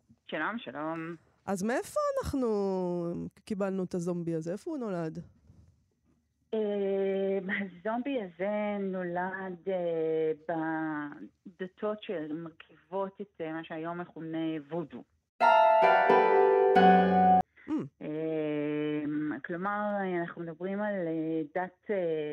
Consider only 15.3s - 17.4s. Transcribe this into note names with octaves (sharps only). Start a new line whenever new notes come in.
E5 F5 A5 A#5
F#4 G4 B4 D5 F5
F#4 G4 A4 B4
F#2 C4 F#4 F#5 G#5 F#6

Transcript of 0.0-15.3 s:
שלום, שלום. אז מאיפה אנחנו קיבלנו את הזומבי הזה? איפה הוא נולד? אה, הזומבי הזה נולד אה, בדתות שמרכיבות את אה, מה שהיום מכונה וודו.